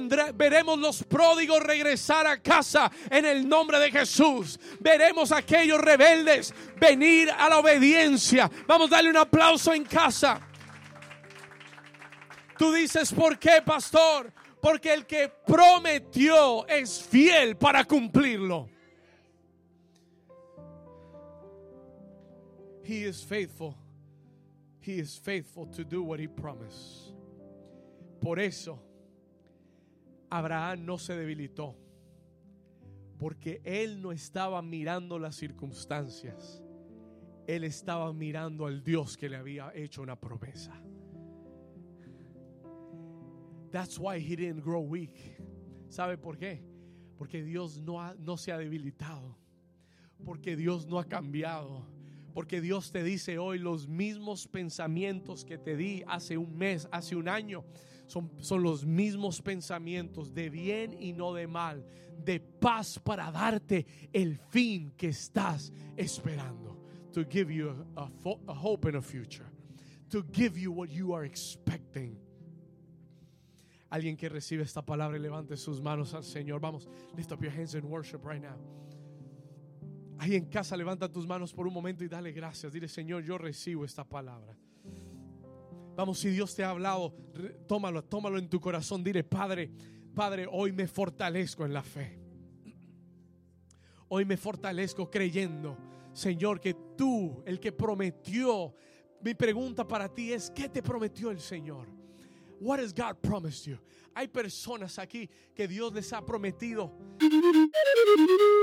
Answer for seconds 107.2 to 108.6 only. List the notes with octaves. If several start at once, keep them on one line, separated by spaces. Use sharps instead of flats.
D#4
D#4
F4
D#4
D#5
C#5
A#4
G#4
D#4
F#4
G#4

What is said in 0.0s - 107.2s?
veremos los pródigos regresar a casa en el nombre de Jesús. Veremos a aquellos rebeldes venir a la obediencia. Vamos a darle un aplauso en casa. Tú dices, ¿por qué, pastor? Porque el que prometió es fiel para cumplirlo. He is faithful. He is faithful to do what he promised. Por eso, Abraham no se debilitó. Porque él no estaba mirando las circunstancias. Él estaba mirando al Dios que le había hecho una promesa. That's why he didn't grow weak. ¿Sabe por qué? Porque Dios no, no se ha debilitado. Porque Dios no ha cambiado. Porque Dios te dice hoy los mismos pensamientos que te di hace un mes, hace un año. Son, son los mismos pensamientos de bien y no de mal. De paz para darte el fin que estás esperando. To give you a, a hope and a future. To give you what you are expecting. Alguien que recibe esta palabra levante sus manos al Señor. Vamos, lift up your hands in worship right now. Ahí en casa levanta tus manos por un momento y dale gracias. Dile, Señor, yo recibo esta palabra. Vamos, si Dios te ha hablado, tómalo, tómalo en tu corazón. Dile, Padre, Padre, hoy me fortalezco en la fe. Hoy me fortalezco creyendo, Señor, que tú, el que prometió, mi pregunta para ti es, ¿qué te prometió el Señor? What has God promised you? Hay personas aquí que Dios les ha prometido